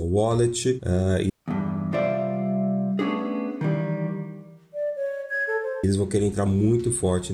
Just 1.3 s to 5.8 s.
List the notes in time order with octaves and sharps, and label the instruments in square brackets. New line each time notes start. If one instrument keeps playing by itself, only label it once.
[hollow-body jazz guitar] E2 G2
C3 G3 F4 C5 D5 E5
A3 B3 C#4 D4 G#4
D#3 E3 G3
[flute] D5
C#5
G#6
A4
C5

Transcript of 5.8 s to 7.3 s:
eles vão querer entrar muito forte